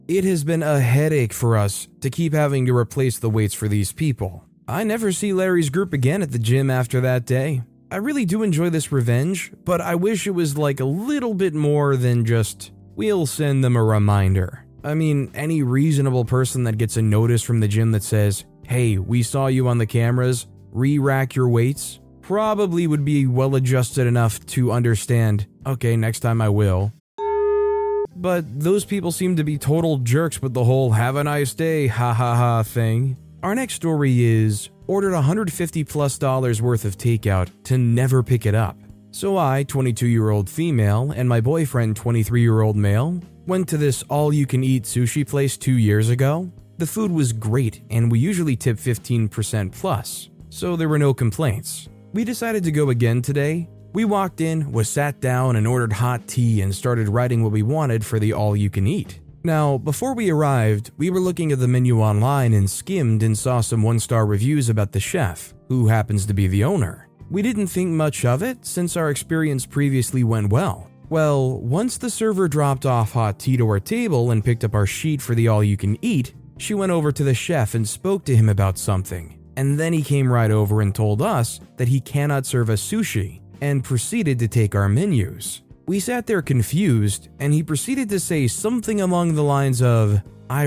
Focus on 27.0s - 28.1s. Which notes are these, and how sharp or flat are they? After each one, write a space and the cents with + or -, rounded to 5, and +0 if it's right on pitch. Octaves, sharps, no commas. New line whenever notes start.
G#4 -15 A5 +30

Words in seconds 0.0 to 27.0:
It has been a headache for us to keep having to replace the weights for these people. I never see Larry's group again at the gym after that day. I really do enjoy this revenge, but I wish it was like a little bit more than just, we'll send them a reminder. I mean, any reasonable person that gets a notice from the gym that says, hey, we saw you on the cameras, re rack your weights, probably would be well adjusted enough to understand, okay, next time I will.